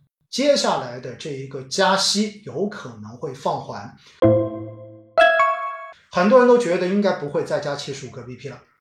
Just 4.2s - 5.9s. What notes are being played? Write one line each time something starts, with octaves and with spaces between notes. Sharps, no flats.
A2 E4 C5
E5 F5 E6 G#6
C#6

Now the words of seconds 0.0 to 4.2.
接下来的这一个加息有可能会放缓？